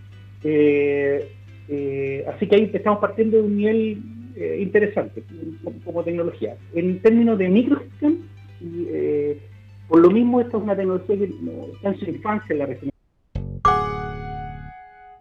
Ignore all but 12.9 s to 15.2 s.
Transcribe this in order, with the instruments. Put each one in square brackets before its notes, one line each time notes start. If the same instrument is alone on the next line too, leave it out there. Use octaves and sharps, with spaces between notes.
[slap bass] F#1
[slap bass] D1 F#2 [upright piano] G#4 F#5 [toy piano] D6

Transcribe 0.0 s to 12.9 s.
Eh, eh, así que ahí estamos partiendo de un nivel eh, interesante como, tecnología. En términos de microgestión, eh, por lo mismo, esta es una tecnología que está en su infancia en la región,